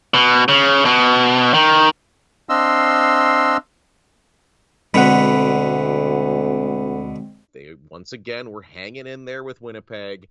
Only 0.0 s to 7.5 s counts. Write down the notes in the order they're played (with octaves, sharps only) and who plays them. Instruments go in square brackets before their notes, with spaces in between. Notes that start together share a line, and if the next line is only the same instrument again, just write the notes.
[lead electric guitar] B2
C#3
B2
D#3
[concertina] C4 D4 D#5 F5 C6 E6
[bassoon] D2 [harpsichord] B2 D3 [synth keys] G#3 C4 [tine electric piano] F#5 B5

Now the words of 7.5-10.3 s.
They once again were hanging in there with Winnipeg.